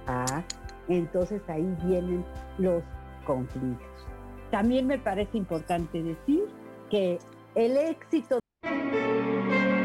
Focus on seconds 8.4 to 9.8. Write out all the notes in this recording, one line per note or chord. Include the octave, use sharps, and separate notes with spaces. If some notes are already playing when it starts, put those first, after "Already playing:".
B2 G3 A#3 C#4 E4
A4
C5